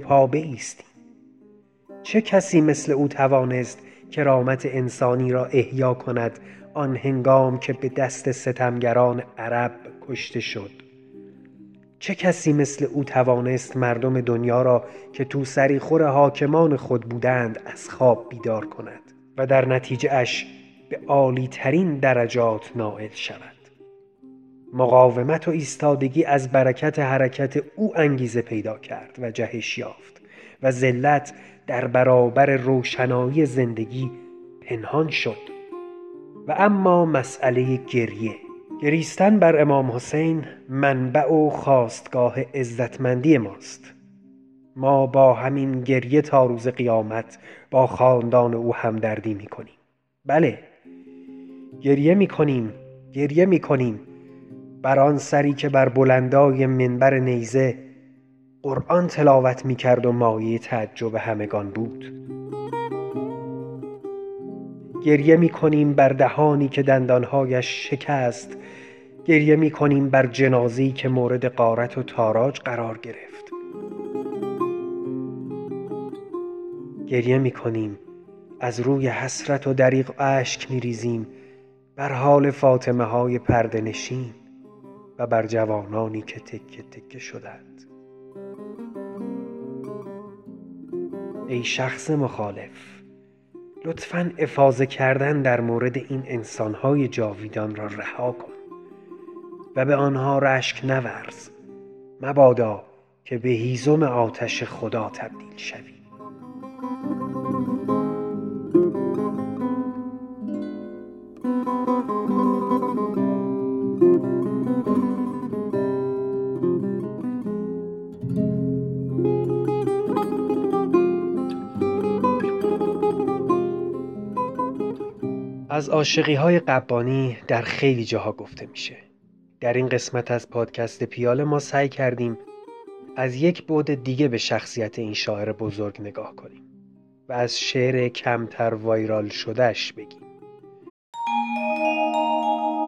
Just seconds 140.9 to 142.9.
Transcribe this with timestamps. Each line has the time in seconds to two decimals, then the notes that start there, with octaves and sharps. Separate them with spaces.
141.14 A#5
141.27 A#3 G#5
141.56 D#5
141.70 D#4
141.76 D#5
141.85 F5
142.14 A#3 A#5
142.43 G#5
142.58 D#4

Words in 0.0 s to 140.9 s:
پا بایستیم. چه کسی مثل او توانست کرامت انسانی را احیا کند آن هنگام که به دست ستمگران عرب کشته شد؟ چه کسی مثل او توانست مردم دنیا را که تو سریخور حاکمان خود بودند از خواب بیدار کند و در نتیجه اش به عالی ترین درجات نائل شود؟ مقاومت و ایستادگی از برکت حرکت او انگیزه پیدا کرد و جهش یافت و ذلت در برابر روشنایی زندگی پنهان شد. و اما مسئله گریه. گریستن بر امام حسین منبع و خواستگاه عزتمندی ماست. ما با همین گریه تا روز قیامت با خاندان او همدردی می کنیم بله. گریه می کنیم گریه می کنیم بر آن سری که بر بلندای منبر نیزه قرآن تلاوت می کرد و مایه تعجب همگان بود. گریه می کنیم بر دهانی که دندانهایش شکست. گریه می کنیم بر جنازی که مورد قارت و تاراج قرار گرفت. گریه می کنیم از روی حسرت و دریغ اشک می ریزیم بر حال فاطمه های پرده نشین و بر جوانانی که تکه تکه شدند. ای شخص مخالف. لطفا افاظه کردن در مورد این انسانهای جاویدان را رها کن و به آنها رشک نورز. مبادا که به هیزم آتش خدا تبدیل شوی. از عاشقی های قبانی در خیلی جاها گفته میشه. در این قسمت از پادکست پیاله ما سعی کردیم از یک بعد دیگه به شخصیت این شاعر بزرگ نگاه کنیم و از شعر کمتر وایرال شدهش بگیم.